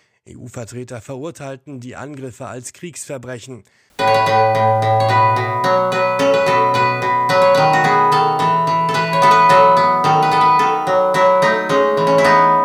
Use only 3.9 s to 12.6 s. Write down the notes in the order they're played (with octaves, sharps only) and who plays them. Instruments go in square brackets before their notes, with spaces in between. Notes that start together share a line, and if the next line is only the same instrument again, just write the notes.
[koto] A2 B4
C#5
B4
A2 B4
A2
A2
C#5
B2 B4
B2
F#3 C#5
F#3 B4
C#4 A4
B4
B2 A4
B2 B4
B2
F#3 B4
C#5
D#3 B4
F#4
B3 G#4
D#3 A4
E3 A4
E3
A4
E3 B4
C#5
B3 A4
B4
F#3 A4
B3
D#3 A4
B4
B3 A4
B4
D#3 A4
F#3
F#3 E4
A3 D#4
G#3 C#4
E3
C#4
E4
B3 D#4